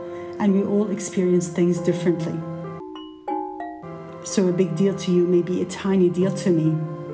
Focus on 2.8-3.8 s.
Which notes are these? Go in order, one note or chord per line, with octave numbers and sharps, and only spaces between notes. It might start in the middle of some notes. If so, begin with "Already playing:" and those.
Already playing: D#4 F#4
C6
D#4 F#4 C#5 G#5
F5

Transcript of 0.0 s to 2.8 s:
and we all experience things differently.